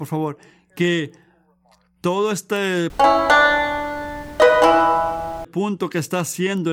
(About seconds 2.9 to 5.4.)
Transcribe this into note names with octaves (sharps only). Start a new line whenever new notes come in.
C#4 E4
D4
B4 D#5
E3 E4